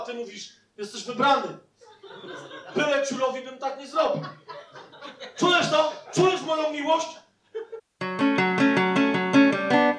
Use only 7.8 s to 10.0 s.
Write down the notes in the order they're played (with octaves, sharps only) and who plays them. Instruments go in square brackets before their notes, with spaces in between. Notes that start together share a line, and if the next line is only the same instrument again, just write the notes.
[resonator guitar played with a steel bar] F#3
A3 C#4
F#3
A3 C#4
F#3
A3 C#4
F#3
A3 C#4
G3
B3 D4